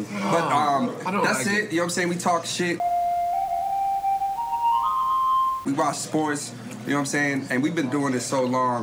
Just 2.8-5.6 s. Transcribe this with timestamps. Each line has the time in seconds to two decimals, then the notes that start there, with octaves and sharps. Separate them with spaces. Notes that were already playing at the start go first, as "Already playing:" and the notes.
Already playing: F5
3.33 G5
3.48 F5
3.62 G5
4.03 G5
4.20 G5
4.37 A#5
4.55 A#5
4.72 C6
4.83 D#6
4.95 C6